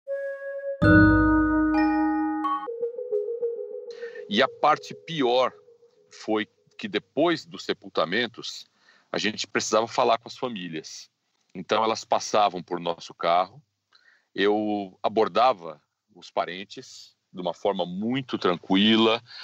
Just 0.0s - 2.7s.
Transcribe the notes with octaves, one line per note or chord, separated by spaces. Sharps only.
C#5
A1 F2 G#2 D#4 B4 D5 D#6 F#6
G#5 A#6
C#6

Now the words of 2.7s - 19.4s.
E a parte pior foi que depois dos sepultamentos, a gente precisava falar com as famílias. Então elas passavam por nosso carro, eu abordava os parentes de uma forma muito tranquila,